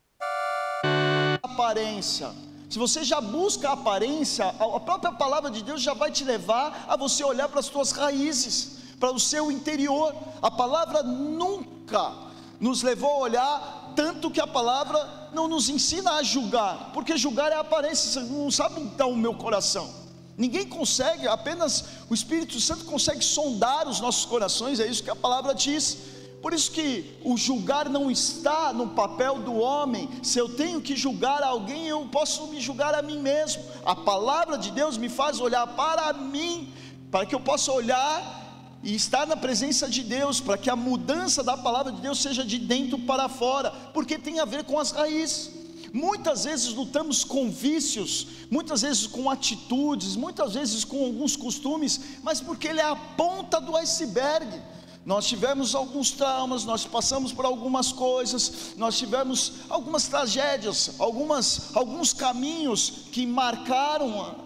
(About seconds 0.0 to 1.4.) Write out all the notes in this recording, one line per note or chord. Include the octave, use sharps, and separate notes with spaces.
D5 F5 F#5
D3 A3 F#4 C5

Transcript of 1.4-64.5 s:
aparência. Se você já busca a aparência, a própria palavra de Deus já vai te levar a você olhar para as suas raízes, para o seu interior. A palavra nunca nos levou a olhar tanto que a palavra não nos ensina a julgar, porque julgar é a aparência, você não sabe então o meu coração. Ninguém consegue, apenas o Espírito Santo consegue sondar os nossos corações, é isso que a palavra diz. Por isso que o julgar não está no papel do homem. Se eu tenho que julgar alguém, eu posso me julgar a mim mesmo. A palavra de Deus me faz olhar para mim, para que eu possa olhar e estar na presença de Deus, para que a mudança da palavra de Deus seja de dentro para fora, porque tem a ver com as raízes. Muitas vezes lutamos com vícios, muitas vezes com atitudes, muitas vezes com alguns costumes, mas porque ele é a ponta do iceberg nós tivemos alguns traumas, nós passamos por algumas coisas, nós tivemos algumas tragédias, algumas, alguns caminhos que marcaram